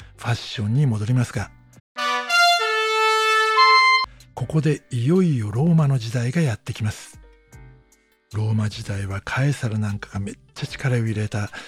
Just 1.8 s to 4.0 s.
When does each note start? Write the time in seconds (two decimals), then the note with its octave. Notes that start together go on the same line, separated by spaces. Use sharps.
1.97 B3 D5
2.28 F5
2.59 A4
3.56 C6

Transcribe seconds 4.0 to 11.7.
ここでいよいよローマの時代がやってきます。ローマ時代はカエサルなんかがめっちゃ力を入れた